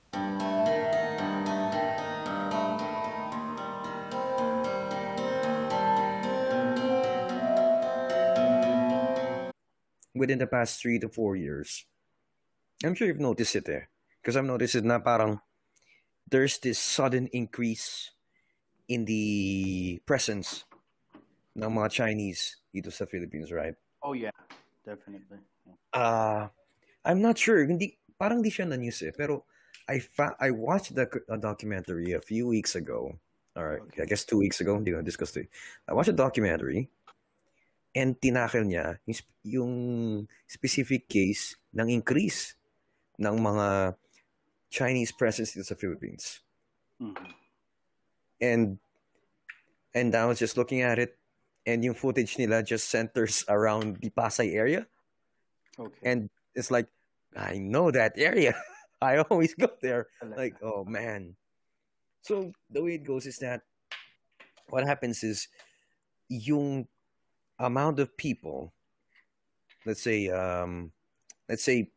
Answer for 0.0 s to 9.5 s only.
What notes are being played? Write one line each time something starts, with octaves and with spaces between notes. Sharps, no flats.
G2 G5
A3
E5
D#3
E5
D#4 F#5
G2
A3
D#3 G5
D#4
G2
A3 B5
D#3
B5
D#4
D#2 C6
G3
D#3
C4 B5
D#2
G3
D#3
C4
D#2
G3 A5
D#3
C4
B2 G5
C4
F#5
F#3
B2 F#5
E5
D#5
E5
B2
C4
F#3 E5
B2
B2
C4
F#3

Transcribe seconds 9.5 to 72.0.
within the past three to four years, I'm sure you've noticed it there. Because I've noticed it na parang there's this sudden increase in the presence ng mga Chinese dito sa Philippines, right? oh yeah, definitely. Uh, I'm not sure. Hindi, parang di siya na news eh. Pero I fa- I watched the a documentary a few weeks ago. All right, Okay. I guess two weeks ago. Hindi ko discuss it. I watched a documentary and tinakil niya yung, specific case ng increase ng mga Chinese presence dito sa Philippines. Mhm. And and I was just looking at it and yung footage nila just centers around the Pasay area. Okay. and it's like I know that area. I always go there. Like, oh man. So the way it goes is that what happens is yung amount of people, let's say, um, let's say,